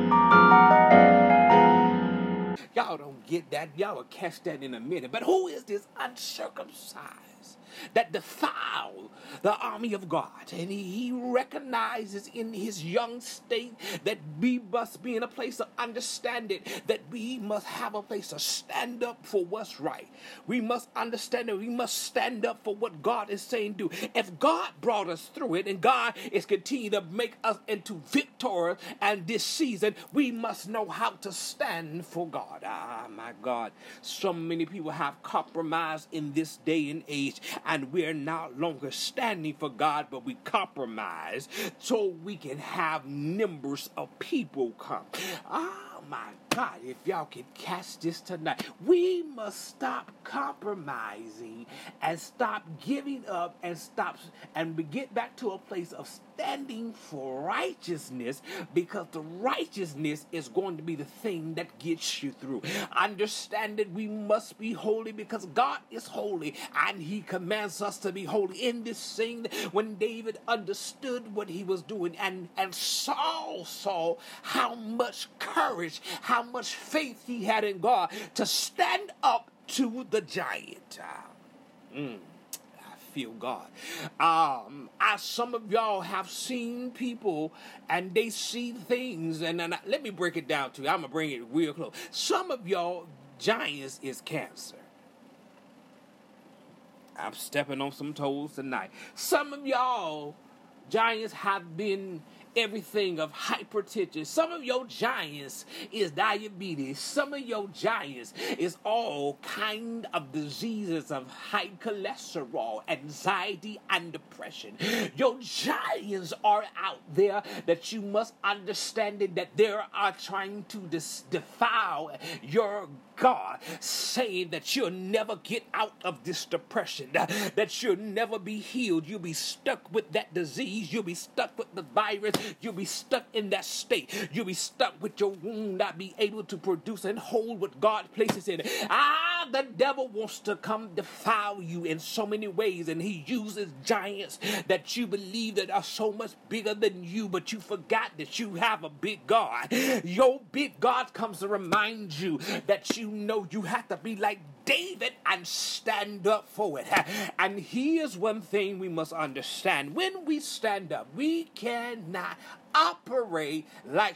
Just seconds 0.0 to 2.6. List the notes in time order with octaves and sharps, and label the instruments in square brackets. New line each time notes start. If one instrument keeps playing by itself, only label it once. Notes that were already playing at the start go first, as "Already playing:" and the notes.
Already playing: [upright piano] F#2 F3 G#3 B3
[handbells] A#5 D6
[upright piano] F#2 F3 G#3 B3 [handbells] D6 F6
[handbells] F#5 A#5
D#5 F#5
[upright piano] F#2 F3 G#3 B3 [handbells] D5 F5
[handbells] F5 G#5
[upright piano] F3 G#3 B3 [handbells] F#5 A#5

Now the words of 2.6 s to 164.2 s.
y'all don't get that. Y'all will catch that in a minute. But who is this uncircumcised? That defile the army of God. And he recognizes in his young state that we must be in a place of understanding, that we must have a place to stand up for what's right. We must understand that we must stand up for what God is saying do. If God brought us through it and God is continuing to make us into victors and this season, we must know how to stand for God. Ah, my God. So many people have compromised in this day and age, and we're no longer standing for God, but we compromise so we can have numbers of people come. Ah, my God, if y'all can catch this tonight, we must stop compromising and stop giving up and stop and we get back to a place of standing for righteousness because the righteousness is going to be the thing that gets you through. Understand that we must be holy because God is holy and He commands us to be holy. In this thing, when David understood what he was doing and, and Saul saw how much courage, how much faith he had in God to stand up to the giant. Mm feel God. Um, some of y'all have seen people and they see things, and, and let me break it down to you. I'm gonna bring it real close. Some of y'all giants is cancer. I'm stepping on some toes tonight. Some of y'all giants have been everything of hypertension. Some of your giants is diabetes. Some of your giants is all kind of diseases of high cholesterol, anxiety, and depression. Your giants are out there that you must understand it that they are trying to dis- defile your God, saying that you'll never get out of this depression, that you'll never be healed. You'll be stuck with that disease. You'll be stuck with the virus. You'll be stuck in that state. You'll be stuck with your womb not be able to produce and hold what God places in. Ah, the devil wants to come defile you in so many ways, and he uses giants that you believe that are so much bigger than you, but you forgot that you have a big God. Your big God comes to remind you that you know you have to be like David and stand up for it. And here's one thing we must understand when we stand up, we cannot operate like